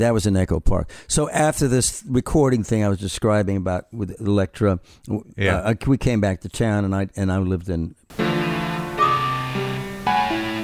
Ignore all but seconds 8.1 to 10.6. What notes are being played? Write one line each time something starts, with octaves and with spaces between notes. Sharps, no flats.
D3 E3 F3 A3
C3 G#4 D#5 D6 D#6
G3
A3 C#5 F#5 G#5 B5
E4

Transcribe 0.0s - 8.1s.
That was in Echo Park. So after this recording thing I was describing about with Elektra, yeah, uh, we came back to town, and I and I lived in